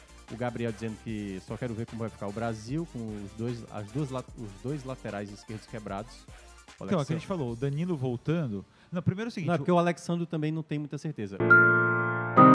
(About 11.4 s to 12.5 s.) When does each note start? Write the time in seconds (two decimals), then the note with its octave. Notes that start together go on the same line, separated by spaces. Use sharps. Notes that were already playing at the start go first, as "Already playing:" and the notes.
Already playing: A#2 F3 A3 D4
11.50 F6
12.36 C3 D#3 G3 C4 D#6